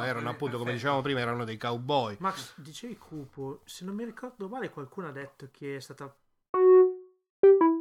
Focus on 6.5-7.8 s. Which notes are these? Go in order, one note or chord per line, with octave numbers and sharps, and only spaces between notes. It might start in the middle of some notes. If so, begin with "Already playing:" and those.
F#4
G4
E4